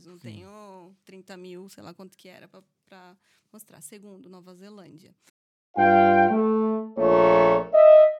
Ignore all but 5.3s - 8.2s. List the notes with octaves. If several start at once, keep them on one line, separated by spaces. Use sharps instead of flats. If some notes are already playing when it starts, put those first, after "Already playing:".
G2 F4 F5 G5
A3
A#1 A#2 A3 A#4 C#5
D#5 E5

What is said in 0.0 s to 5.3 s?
Não tenho 30 mil, sei lá quanto que era pra mostrar. Segundo, Nova Zelândia.